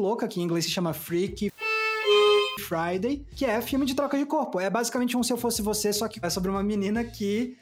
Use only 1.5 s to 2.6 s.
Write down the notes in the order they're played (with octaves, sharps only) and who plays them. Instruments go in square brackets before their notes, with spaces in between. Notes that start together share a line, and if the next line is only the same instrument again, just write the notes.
[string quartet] A4
[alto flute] G#4 [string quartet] C5 D#6